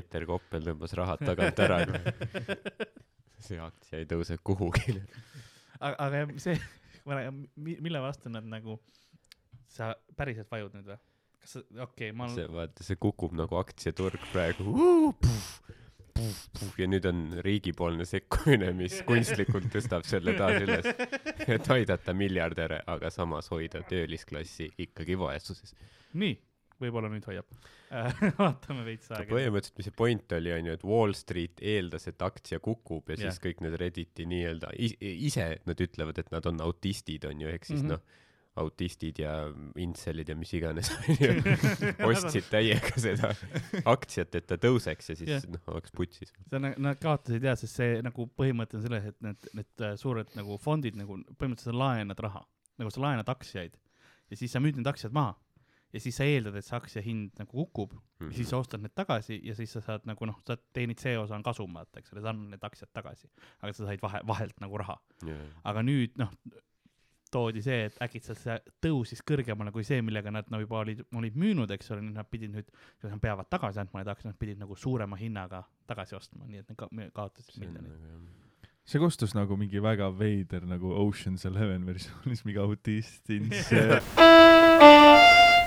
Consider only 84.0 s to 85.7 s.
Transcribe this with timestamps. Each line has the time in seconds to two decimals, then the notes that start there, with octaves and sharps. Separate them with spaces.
84.17 E4
84.79 D4 D5
85.11 F5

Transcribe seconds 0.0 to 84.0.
Peeter Koppel tõmbas rahad tagant ära. see aktsia ei tõuse kuhugi. aga, aga see, mille vastu nad nagu, sa päriselt vajud nüüd või? kas sa, okei okay,, ma see, vaata, see kukub nagu aktsiaturg praegu. Ja nüüd on riigipoolne sekkumine, mis kunstlikult tõstab selle taas üles, et aidata miljardäre, aga samas hoida töölisklassi ikkagi vaesuses. nii, võib-olla nüüd hoiab. vaatame veits aega. põhimõtteliselt, mis see point oli, on ju, et Wall Street eeldas, et aktsia kukub ja Jah. siis kõik need Redditi nii-öelda, ise nad ütlevad, et nad on autistid, on ju, ehk siis mm -hmm. noh, autistid ja intselid ja mis iganes ostsid täiega seda aktsiat, et ta tõuseks ja siis Jah. noh, oleks putsis. see on, nad kaotasid jah, sest see nagu põhimõte on selles, et need, need äh, suured nagu fondid nagu põhimõtteliselt sa laenad raha, nagu sa laenad aktsiaid ja siis sa müüd need aktsiad maha ja siis sa eeldad, et see aktsia hind nagu kukub mm -hmm. ja siis sa ostad need tagasi ja siis sa saad nagu noh, sa teenid see osa on kasum, vaata, eks ole, sa annad need aktsiad tagasi, aga sa said vahe, vahelt nagu raha. aga nüüd noh, toodi see, et äkitselt see tõusis kõrgemale kui see, millega nad no juba olid, olid müünud, eks ole, nüüd nad pidid nüüd, nad peavad tagasi andma need aktsiad, nad pidid nagu suurema hinnaga tagasi ostma, nii et nad ka, kaotasid miljoneid. See kostus nagu mingi väga veider nagu Ocean's Eleven versioonis, mingi autist in